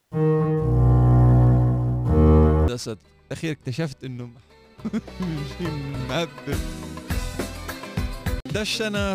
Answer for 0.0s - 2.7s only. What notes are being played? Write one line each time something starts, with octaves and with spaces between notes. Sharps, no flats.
D#3
B1
D#2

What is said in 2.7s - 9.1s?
وأسود؟ الاخير اكتشفت إنه شيء مهبب دشنا